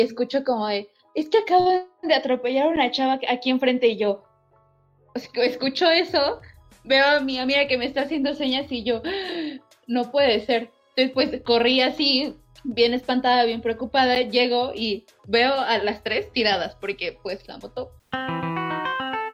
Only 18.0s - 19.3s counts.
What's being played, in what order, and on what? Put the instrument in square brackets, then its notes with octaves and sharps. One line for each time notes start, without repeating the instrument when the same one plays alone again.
[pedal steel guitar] C4
E3
E3
F#4
D#4
C5
C4
A4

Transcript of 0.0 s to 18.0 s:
escucho como de, es que acaban de atropellar a una chava aquí enfrente y yo escucho eso, veo a mi amiga que me está haciendo señas y yo, no puede ser. Entonces pues corrí así, bien espantada, bien preocupada, llego y veo a las tres tiradas, porque pues la moto